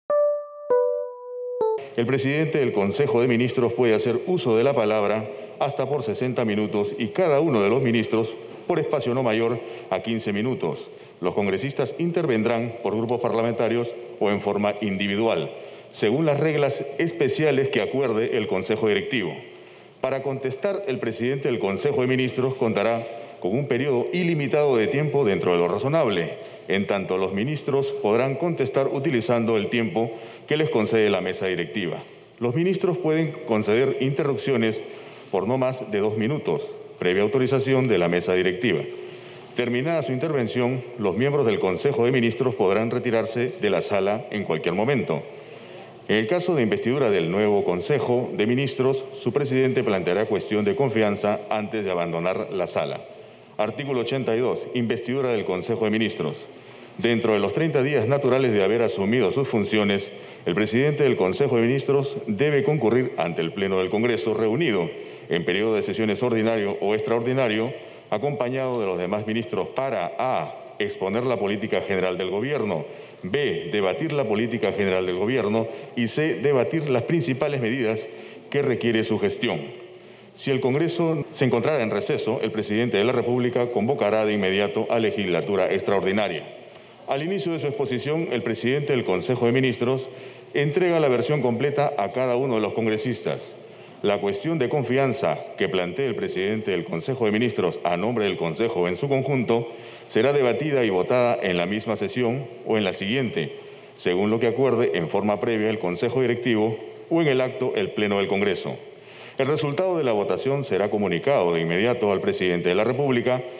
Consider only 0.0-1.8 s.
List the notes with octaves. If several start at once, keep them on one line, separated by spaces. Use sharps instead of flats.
D5
B4
A4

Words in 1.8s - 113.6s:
el presidente del Consejo de Ministros puede hacer uso de la palabra hasta por 60 minutos y cada uno de los ministros por espacio no mayor a 15 minutos. Los congresistas intervendrán por grupos parlamentarios o en forma individual, según las reglas especiales que acuerde el Consejo Directivo. Para contestar, el presidente del Consejo de Ministros contará con un periodo ilimitado de tiempo dentro de lo razonable. En tanto, los ministros podrán contestar utilizando el tiempo que les concede la mesa directiva. Los ministros pueden conceder interrupciones por no más de dos minutos, previa autorización de la mesa directiva. Terminada su intervención, los miembros del Consejo de Ministros podrán retirarse de la sala en cualquier momento. En el caso de investidura del nuevo Consejo de Ministros, su presidente planteará cuestión de confianza antes de abandonar la sala. Artículo 82. Investidura del Consejo de Ministros. Dentro de los 30 días naturales de haber asumido sus funciones, el presidente del Consejo de Ministros debe concurrir ante el Pleno del Congreso reunido en periodo de sesiones ordinario o extraordinario, acompañado de los demás ministros para A. exponer la política general del Gobierno, B. debatir la política general del Gobierno y C. debatir las principales medidas que requiere su gestión. Si el Congreso se encontrara en receso, el presidente de la República convocará de inmediato a legislatura extraordinaria. Al inicio de su exposición, el presidente del Consejo de Ministros entrega la versión completa a cada uno de los congresistas. La cuestión de confianza que plantee el presidente del Consejo de Ministros a nombre del Consejo en su conjunto será debatida y votada en la misma sesión o en la siguiente, según lo que acuerde en forma previa el Consejo Directivo o en el acto el Pleno del Congreso. El resultado de la votación será comunicado de inmediato al presidente de la República